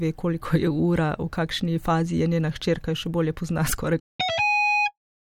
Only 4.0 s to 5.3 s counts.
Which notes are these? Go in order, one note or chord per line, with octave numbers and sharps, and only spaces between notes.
F#5
E5
G#5